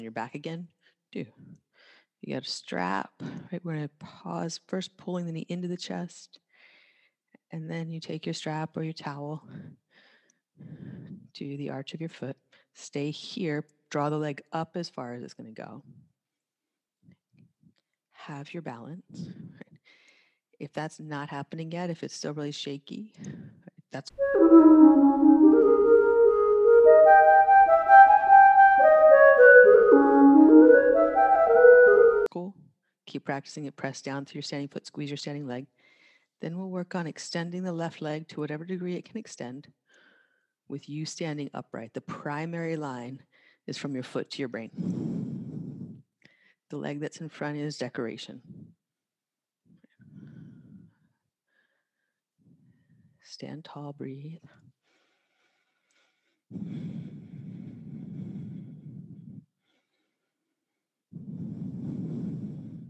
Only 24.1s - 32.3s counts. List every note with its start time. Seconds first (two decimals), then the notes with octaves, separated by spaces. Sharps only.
24.19 C#5
24.35 G4
24.40 E4
24.50 E4
24.59 D#4
24.80 C#4
25.01 C#4
25.21 D#4
25.42 G4
25.53 A#4
25.62 G#4
25.83 A#4
26.24 G#4
26.64 A#4
26.85 D#5
27.05 G5
27.26 G5
27.46 G5
27.67 E5
27.87 G5
28.08 G#5
28.28 G5
28.56 G5
28.79 C#5
28.83 D#5
29.10 C#5
29.38 B4
29.65 G#4
29.74 A#4
29.83 G#4
29.92 C#4
30.33 D#4
30.49 A#4
30.62 B4
30.74 C#5
30.94 E5
31.15 G5
31.30 G5
31.35 E5
31.48 A#4
31.56 B4
31.87 G#4
31.97 A#4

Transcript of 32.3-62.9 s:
cool. Keep practicing it. Press down through your standing foot, squeeze your standing leg. Then we'll work on extending the left leg to whatever degree it can extend with you standing upright. The primary line is from your foot to your brain. The leg that's in front is decoration. Stand tall, breathe.